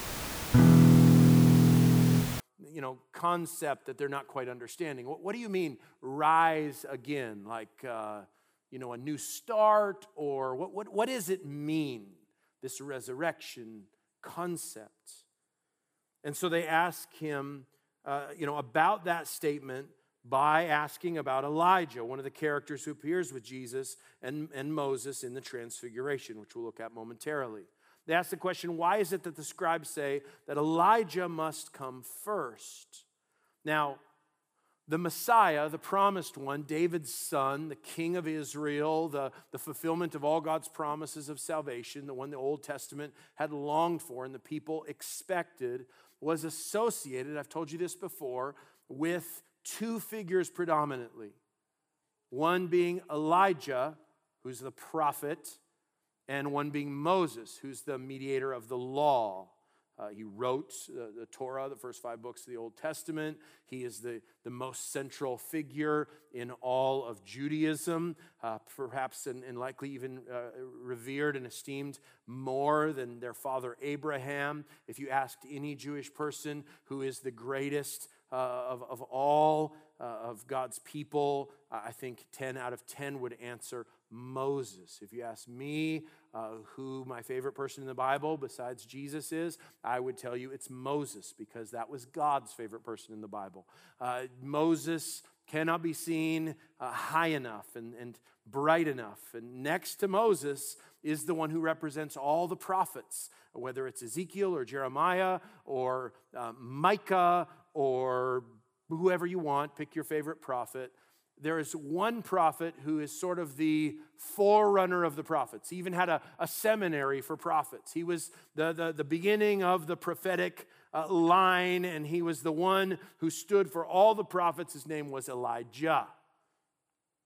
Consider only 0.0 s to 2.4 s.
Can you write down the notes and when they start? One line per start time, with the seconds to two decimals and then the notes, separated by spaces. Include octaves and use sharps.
0.54 B2 E3